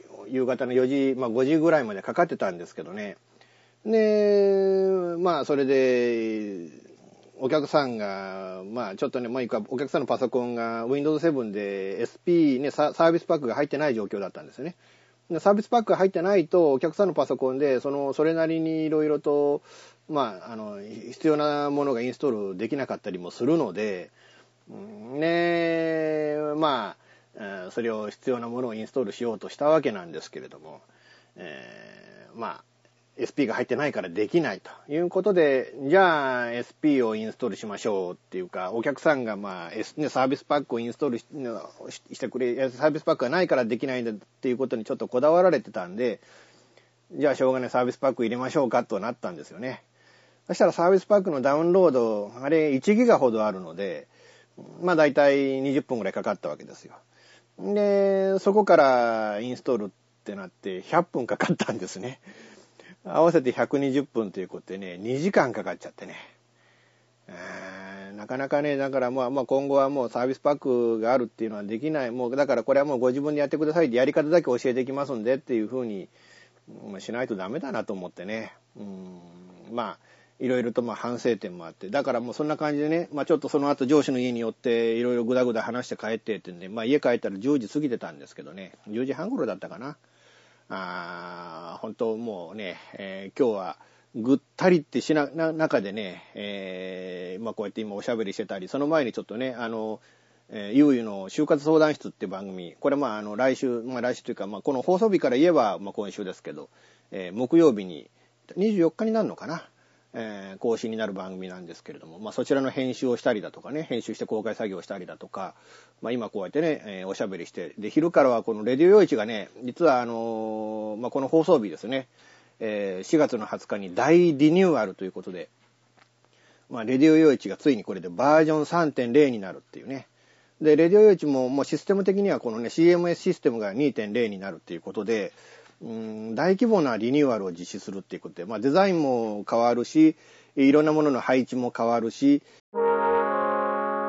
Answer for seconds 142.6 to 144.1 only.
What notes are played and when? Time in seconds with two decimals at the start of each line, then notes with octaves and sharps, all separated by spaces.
142.76 G#3 C#4 F#4 A#4
143.28 C5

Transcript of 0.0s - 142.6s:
夕方の4時、まあ、5時ぐらいまでかかってたんですけどね。で、まあ、それで、お客さんが、まあちょっとね、まあいいか、お客さんのパソコンが Windows 7で SP ね、サービスパックが入ってない状況だったんですよね。サービスパックが入ってないと、お客さんのパソコンで、その、それなりにいろいろと、まあ、あの、必要なものがインストールできなかったりもするので、うんねまあ、それを必要なものをインストールしようとしたわけなんですけれども、えーまあ、SP が入ってないからできないということで、じゃあ SP をインストールしましょうっていうか、お客さんがまあ、S ね、サービスパックをインストールししてくれ、サービスパックがないからできないんだっていうことにちょっとこだわられてたんで、じゃあしょうがないサービスパック入れましょうかとなったんですよね。そしたらサービスパックのダウンロード、あれ1ギガほどあるので、まあ大体20分くらいかかったわけですよ。で、そこからインストールっ てなって100分かかったんですね。合わせて120分ということでね、2時間かかっちゃってね。なかなかね、だからまあまあ今後はもうサービスパックがあるっていうのはできない。もうだからこれはもうご自分でやってくださいってやり方だけ教えていきますんでっていうふうに、しないとダメだなと思ってね。うんまあ、いろいろとまあ反省点もあって。だからもうそんな感じでね、まあちょっとその後上司の家に寄っていろいろぐだぐだ話して帰ってってんで、まあ家帰ったら10時過ぎてたんですけどね、10時半頃だったかな。あ本当もうね、えー今日はぐったりってしな、な、中でね、えーまあこうやって今おしゃべりしてたり、その前にちょっとね、あの、えー、ゆうゆの就活相談室って番組、これまあ、あの、来週、まあ来週というか、まあこの放送日から言えば、まあ今週ですけど、えー、木曜日に、24日になるのかな えー、更新になる番組なんですけれども、まあそちらの編集をしたりだとかね、編集して公開作業をしたりだとか、まあ今こうやってね、えー、おしゃべりして、で、昼からはこのレディオ用市がね、実はあのー、まあこの放送日ですね、え、4月の20日に大リニューアルということで、まあレディオ用市がついにこれでバージョン3.0になるっていうね、で、レディオ用地ももうシステム的にはこのね、CMS システムが2.0になるっていうことで、うん、大規模なリニューアルを実施するっていうことで、まあデザインも変わるし、いろんなものの配置も変わるし、